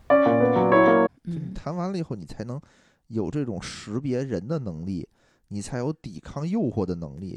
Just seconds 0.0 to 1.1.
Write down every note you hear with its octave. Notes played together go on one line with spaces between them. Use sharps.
C#4 D5
A#2
B3
F#3
E4 C#5
A#3